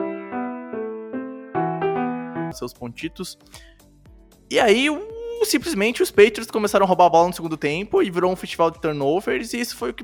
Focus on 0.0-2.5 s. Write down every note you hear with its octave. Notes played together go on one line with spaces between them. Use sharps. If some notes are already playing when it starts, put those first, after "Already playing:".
Already playing: G3 E4
B3
A3
C4
E3 F#4
G4
B3
E3